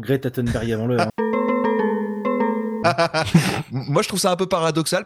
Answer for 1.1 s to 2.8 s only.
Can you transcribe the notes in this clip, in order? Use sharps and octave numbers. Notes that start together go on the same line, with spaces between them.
A3 A4
B3 B4
B3 B4
A3 A4
G#3 G#4
B3 B4
A3 A4